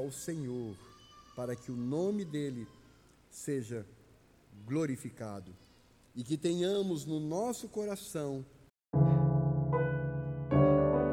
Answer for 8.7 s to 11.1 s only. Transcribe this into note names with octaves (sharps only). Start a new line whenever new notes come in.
D2 C#3 E3
B4
D2 D3 G3 C#5
D4
B3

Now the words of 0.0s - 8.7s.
ao Senhor, para que o nome dele seja glorificado e que tenhamos no nosso coração